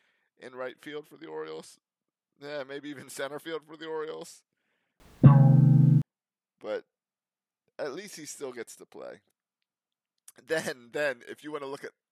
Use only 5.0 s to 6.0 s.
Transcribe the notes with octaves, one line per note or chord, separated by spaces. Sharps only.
C3 D#3 A3 B3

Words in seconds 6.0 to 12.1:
But at least he still gets to play. Then then if you want to look at